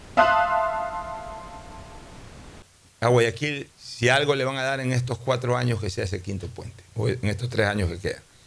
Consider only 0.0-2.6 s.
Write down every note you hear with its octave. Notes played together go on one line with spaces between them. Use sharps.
E5 F5 A5 C6 D#6 F#6